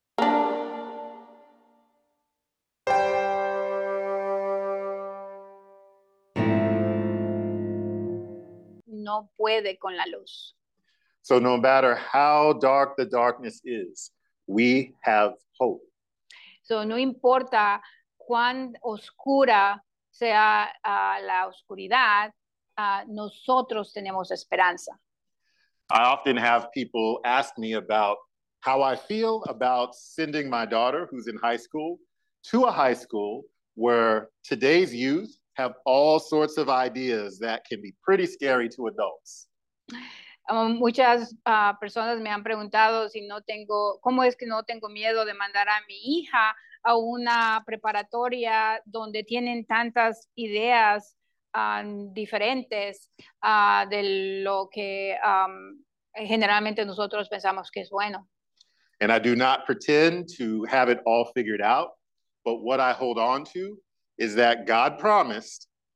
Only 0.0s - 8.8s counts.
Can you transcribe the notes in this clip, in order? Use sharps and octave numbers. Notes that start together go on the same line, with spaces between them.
A#3 D4
G3 C5 G5
G#2 F3 A3 C4 E4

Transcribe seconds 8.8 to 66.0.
no puede con la luz. So no matter how dark the darkness is, we have hope. So, no importa cuán oscura sea ah, la oscuridad, ah, nosotros tenemos esperanza. I often have people ask me about how I feel about sending my daughter, who's in high school, to a high school where today's youth have all sorts of ideas that can be pretty scary to adults. Um, muchas ah, personas me han preguntado si no tengo, cómo es que no tengo miedo de mandar a mi hija a una preparatoria donde tienen tantas ideas ah, diferentes ah, de lo que am, generalmente nosotros pensamos que es bueno. And I do not pretend to have it all figured out, but what I hold on to is that God promised